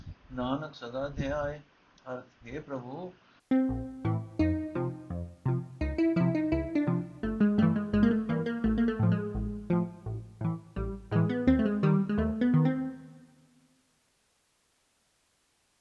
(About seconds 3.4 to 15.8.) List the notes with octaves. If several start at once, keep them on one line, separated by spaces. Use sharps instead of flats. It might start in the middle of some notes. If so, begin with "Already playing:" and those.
C4
A#1
A2 E3
F2 D#4
C3 F3
F2
C3 F3
C#2 D#4
E4
C3 F3 E4
D#4
C#2 E4
D4
C3 F3
G1 A3
G#3
G2 E3 A3
G#3
G1 G#3
A#3
A3
G2 E3 A#3
A#3
A1 A3
A#3
A3
A2 F3
G#3
A1
A2 F3
A1
A2 E3
A1 G3
A2 E3 G#3
B3
D#2 C4
A3
G#3
D#3 G3
G#3
D#2 A3
B3
D#3
C4